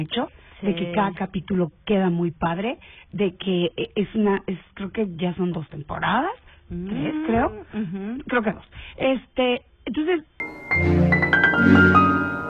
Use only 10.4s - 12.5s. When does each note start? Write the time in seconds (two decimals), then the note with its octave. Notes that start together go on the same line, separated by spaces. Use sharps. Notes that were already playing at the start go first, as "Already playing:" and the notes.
Already playing: C7
10.71 F2 D3 F3 C7
11.12 B6
11.22 B6
11.33 G6
11.44 G6
11.54 F#2 D3 F#3 A#3 C#4 F6
11.75 F6
11.95 D#6